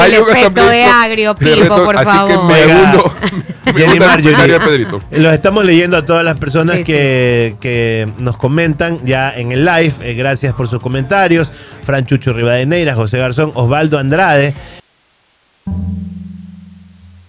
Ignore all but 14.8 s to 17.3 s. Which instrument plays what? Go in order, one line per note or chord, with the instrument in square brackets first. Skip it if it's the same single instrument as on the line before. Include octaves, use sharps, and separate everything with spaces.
[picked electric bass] F2 G3